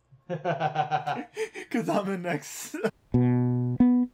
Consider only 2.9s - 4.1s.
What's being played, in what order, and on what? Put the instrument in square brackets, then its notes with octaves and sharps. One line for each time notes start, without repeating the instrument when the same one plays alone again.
[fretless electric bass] B2
B3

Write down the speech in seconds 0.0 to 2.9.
because I'm an X